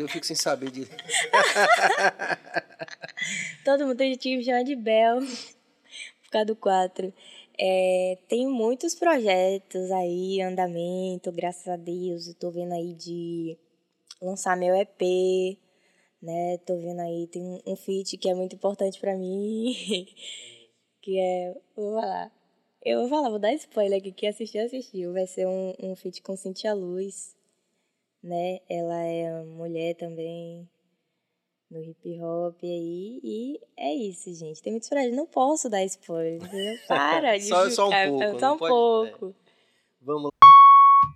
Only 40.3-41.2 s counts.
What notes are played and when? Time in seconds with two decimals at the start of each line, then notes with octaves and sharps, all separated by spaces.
40.42 C#6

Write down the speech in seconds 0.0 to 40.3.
eu fico sem saber de. Todo mundo tem que me chamar de Bel por causa do 4. É, tem muitos projetos aí, andamento, graças a Deus. Eu tô vendo aí de lançar meu EP, né? Tô vendo aí, tem um, um feat que é muito importante pra mim, que é, vou falar, eu vou falar, vou dar spoiler aqui, quem assistiu, assistiu. Vai ser um, um feat com Cintia Luz, né? Ela é mulher também, no hip hop aí. E é isso, gente. Tem muitos projetos. Não posso dar spoiler. entendeu? Para de Só- só um pouco, Só um pode- pouco. Vamos